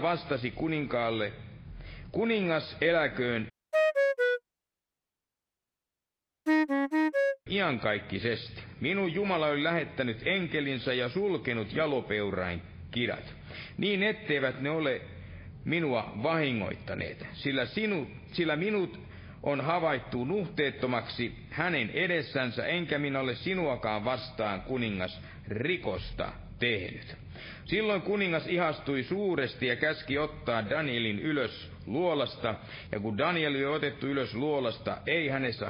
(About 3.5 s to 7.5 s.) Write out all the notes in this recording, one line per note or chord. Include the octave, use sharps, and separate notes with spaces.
D#5
C#5
B4
D#4
C#4
D#4
C#5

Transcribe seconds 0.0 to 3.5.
vastasi kuninkaalle, Kuningas eläköön